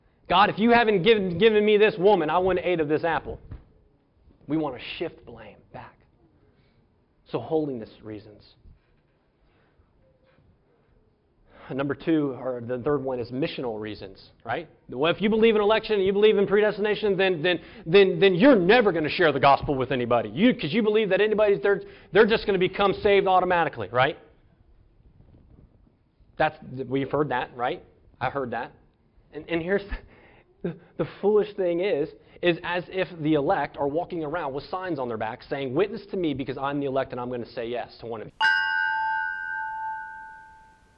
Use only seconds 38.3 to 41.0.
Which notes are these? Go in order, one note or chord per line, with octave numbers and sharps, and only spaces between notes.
A5 F#6 G6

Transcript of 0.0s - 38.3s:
God, if you haven't given, given me this woman, I wouldn't ate of this apple. We want to shift blame back. So, holiness reasons. Number two, or the third one, is missional reasons, right? Well, if you believe in election you believe in predestination, then, then, then, then you're never going to share the gospel with anybody. You, because you believe that anybody's there, they're just going to become saved automatically, right? That's, we've heard that, right? I heard that. And, and here's, the foolish thing is, is as if the elect are walking around with signs on their back saying, Witness to me because I'm the elect and I'm going to say yes to one of